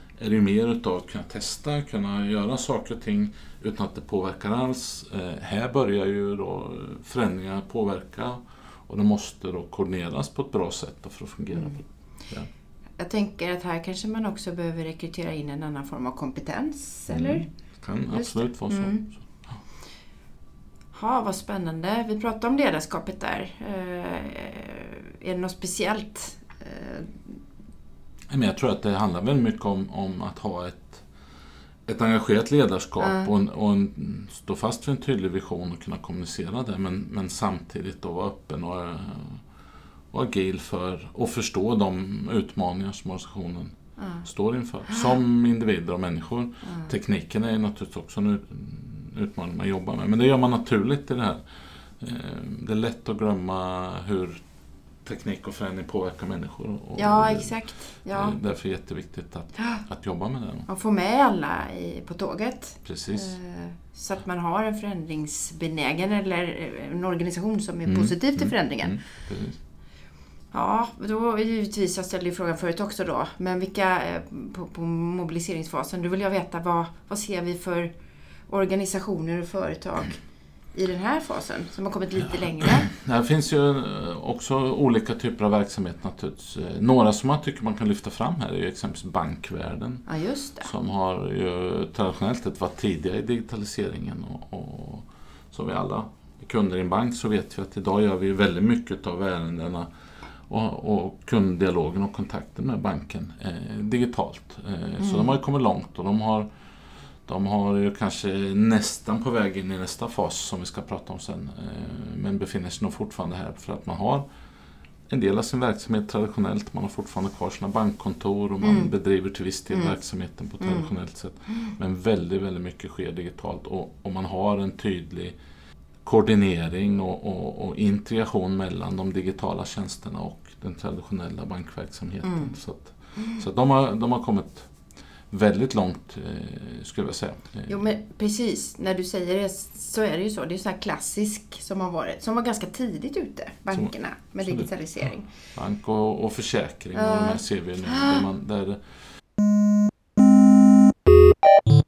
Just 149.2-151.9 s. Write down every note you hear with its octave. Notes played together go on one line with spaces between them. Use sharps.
G#3
G#3 C4
E2 F#4 G#4
D5 D#5 G5
A2 D3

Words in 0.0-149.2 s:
är det ju mer utav att kunna testa, kunna göra saker och ting utan att det påverkar alls. Eh, här börjar ju då förändringar påverka och det måste då koordineras på ett bra sätt för att fungera. Mm. Ja. Jag tänker att här kanske man också behöver rekrytera in en annan form av kompetens, Mm. eller? kan Just absolut vara så. Mm. Ja, vad spännande. Vi pratade om ledarskapet där. Eh, är det något speciellt? Eh, Men jag tror att det handlar väldigt mycket om, om att ha ett, ett engagerat ledarskap Ja. och, en, och en, stå fast vid en tydlig vision och kunna kommunicera det men, men samtidigt då vara öppen och, och agil för och förstå de utmaningar som organisationen ja, står inför som individer och människor. ja. Tekniken är naturligtvis också en utmaning man jobbar med men det gör man naturligt i det här. Eh, Det är lätt att glömma hur teknik och förändring påverkar människor. Och ja, det- exakt. det Ja. är därför jätteviktigt att, att jobba med det. Man får med alla i, på tåget. Precis. Eh, Så att man har en förändringsbenägen eller eh, en organisation som är Mm, positiv till mm, förändringen. Mm, precis. Ja, då givetvis, jag ställde ju frågan förut också då, men vilka eh, på, på mobiliseringsfasen, då vill jag veta vad, vad ser vi för organisationer och företag i den här fasen som har kommit lite längre? Det finns ju eh, också olika typer av verksamhet naturligtvis. Eh, Några som jag tycker man kan lyfta fram här är ju exempelvis bankvärlden. Ja, just det. Som har ju traditionellt sett varit tidiga i digitaliseringen. Och, och som vi alla kunder i en bank så vet vi att idag gör vi väldigt mycket av ärendena och, och kunddialogen och kontakten med banken eh, digitalt. Eh, Så Mm. de har ju kommit långt och de har de har ju kanske nästan på väg in i nästa fas som vi ska prata om sen. eh, Men befinner sig nog fortfarande här för att man har en del av sin verksamhet traditionellt. Man har fortfarande kvar sina bankkontor och man Mm. bedriver till viss del Mm. verksamheten på Mm. traditionellt sätt. Men väldigt, väldigt mycket sker digitalt och, och man har en tydlig koordinering och, och, och integration mellan de digitala tjänsterna och den traditionella bankverksamheten. Mm. Så, att, så att de, har, de har kommit väldigt långt, eh, skulle jag säga. Jo, men precis. När du säger det så är det ju så. Det är så här klassisk som har varit, som var ganska tidigt ute, bankerna, med absolut. digitalisering. Bank och, och försäkring och Ja. de här ser vi nu. Där man, där,